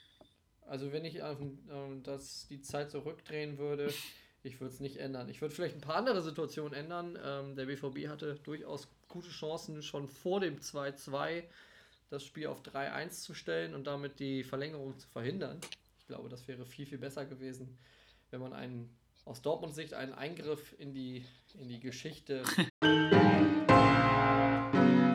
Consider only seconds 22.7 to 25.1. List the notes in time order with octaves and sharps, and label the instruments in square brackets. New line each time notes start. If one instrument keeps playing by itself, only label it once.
[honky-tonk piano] D#3 A4 G6 F7 F#7
G2 A#2 D#3 F3 G3 G#3
D4 D#4
A#1 A#2 C#3 C5 C6
C#3 F#3 B3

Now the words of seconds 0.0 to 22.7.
Also wenn ich ähm, das, die Zeit zurückdrehen würde, ich würde es nicht ändern. Ich würde vielleicht ein paar andere Situationen ändern. Ähm, der BVB hatte durchaus gute Chancen, schon vor dem 2-2 das Spiel auf 3-1 zu stellen und damit die Verlängerung zu verhindern glaube, das wäre viel, viel besser gewesen, wenn man einen, aus Dortmunds Sicht einen Eingriff in die, in die Geschichte